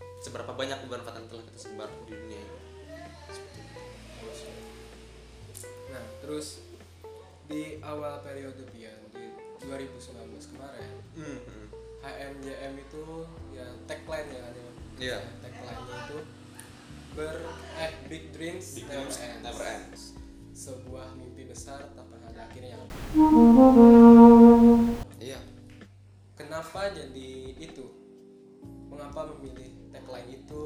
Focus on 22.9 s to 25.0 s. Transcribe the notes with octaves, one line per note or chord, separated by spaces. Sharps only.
D#4
A#3
C4
A#3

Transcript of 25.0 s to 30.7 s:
Bang? Kenapa jadi itu? Mengapa memilih tagline itu?